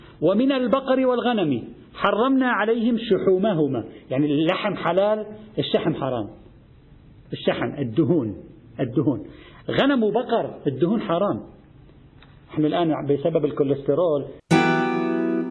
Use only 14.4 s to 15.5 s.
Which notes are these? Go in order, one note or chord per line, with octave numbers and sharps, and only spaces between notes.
F#3 B3 E4 G4